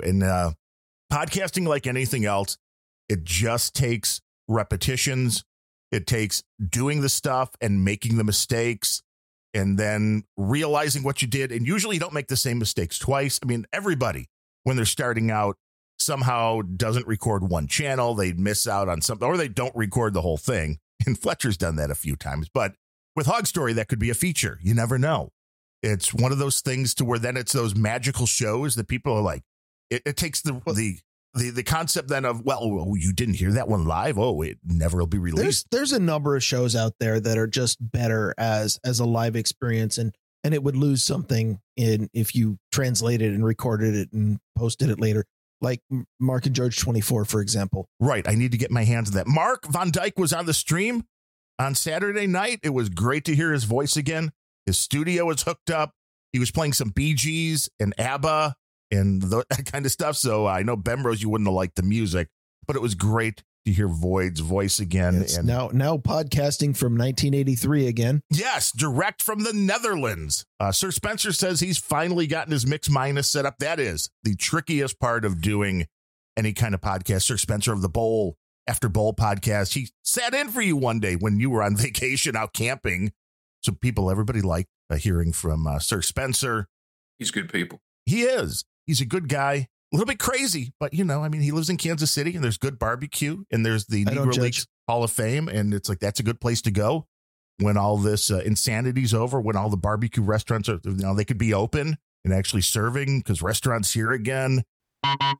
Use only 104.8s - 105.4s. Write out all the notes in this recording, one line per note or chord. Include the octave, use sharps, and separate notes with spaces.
C#3
C#3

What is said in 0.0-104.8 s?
And uh, podcasting, like anything else, it just takes repetitions. It takes doing the stuff and making the mistakes and then realizing what you did. And usually you don't make the same mistakes twice. I mean, everybody, when they're starting out, somehow doesn't record one channel. They miss out on something or they don't record the whole thing. And Fletcher's done that a few times. But with Hog Story, that could be a feature. You never know. It's one of those things to where then it's those magical shows that people are like, it, it takes the, the, the, the concept then of, well, oh, oh, you didn't hear that one live. Oh, it never will be released. there's a number of shows out there that are just better as as a live experience and and it would lose something in if you translated and recorded it and posted it later. Like Mark and George 24, for example. Right. I need to get my hands on that. Mark van Dyke was on the stream on Saturday night. It was great to hear his voice again. His studio was hooked up. He was playing some Bee Gees and ABBA and th- that kind of stuff. So I know Bemrose, you wouldn't have liked the music, but it was great to hear Void's voice again. It's and now now podcasting from 1983 again. yes, direct from the Netherlands. Uh, Sir Spencer says he's finally gotten his mix minus set up. That is the trickiest part of doing any kind of podcast. Sir Spencer of the Bowl after Bowl podcast. He sat in for you one day when you were on vacation out camping. So people, everybody liked uh, hearing from uh, Sir Spencer. He's good people. He is. He's a good guy. A little bit crazy, but you know, I mean, he lives in Kansas City and there's good barbecue and there's the I Negro judge. Leagues Hall of Fame. And it's like, that's a good place to go when all this uh, insanity's over, when all the barbecue restaurants are, you know, they could be open and actually serving because restaurants here again